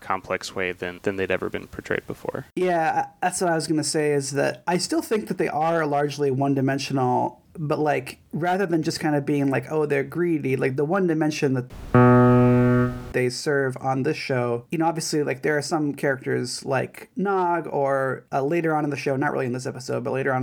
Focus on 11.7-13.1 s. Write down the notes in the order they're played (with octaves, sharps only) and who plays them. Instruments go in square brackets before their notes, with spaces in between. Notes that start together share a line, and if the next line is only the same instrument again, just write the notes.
[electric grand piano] B2